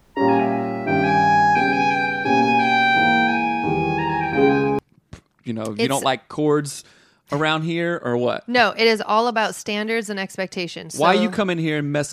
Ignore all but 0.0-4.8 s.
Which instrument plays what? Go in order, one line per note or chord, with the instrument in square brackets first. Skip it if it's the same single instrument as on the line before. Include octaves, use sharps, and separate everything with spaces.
[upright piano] A#2 G3 C#4 [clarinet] A#5
[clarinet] G#5
E5
[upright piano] G2 D#3 G3 C#4 [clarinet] G5
[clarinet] G#5
[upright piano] C#3 G3 B3 [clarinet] G5
[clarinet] G#5
G5
G5
[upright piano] B2 A#3 C#4 G4 [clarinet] G#5
[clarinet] G#5
G5
[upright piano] G#2 E3 A#3
[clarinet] G#5
[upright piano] E2 D#3 G3
[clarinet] A#5
G#5
G5
[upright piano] C#2 C#3 G#3 [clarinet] G5
[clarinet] G#5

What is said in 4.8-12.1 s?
you know, you don't like cords around here or what? no it is all about standards and expectations Why you come in here and mess